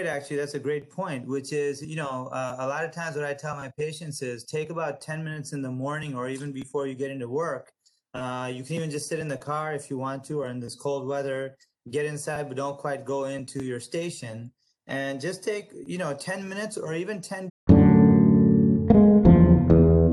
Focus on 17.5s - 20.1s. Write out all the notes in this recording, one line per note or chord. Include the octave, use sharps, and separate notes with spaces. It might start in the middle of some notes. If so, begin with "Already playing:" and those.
F#2 A2 D3
G#3 A#3
F#1 E2 F3
E2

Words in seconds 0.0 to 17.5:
Actually, that's a great point. Which is, you know, uh, a lot of times what I tell my patients is take about ten minutes in the morning or even before you get into work. Uh, you can even just sit in the car if you want to, or in this cold weather, get inside but don't quite go into your station. And just take you know 10 minutes or even 10